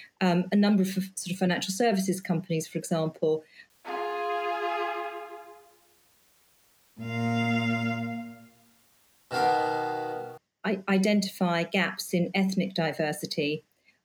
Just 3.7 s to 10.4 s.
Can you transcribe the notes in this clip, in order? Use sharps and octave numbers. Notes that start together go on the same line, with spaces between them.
F4 G#4
A#2 F5
B2 D#3 B3 F5 D6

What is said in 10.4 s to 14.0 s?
I- identify gaps in ethnic diversity